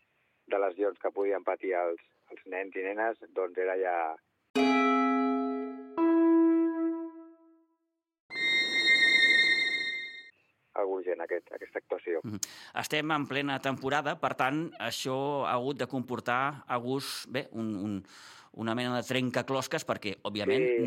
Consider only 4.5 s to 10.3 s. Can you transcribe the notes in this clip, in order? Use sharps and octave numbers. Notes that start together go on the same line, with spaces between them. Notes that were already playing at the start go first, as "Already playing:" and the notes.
C4 G#4 E5 F5 D7
E4
A#6 C7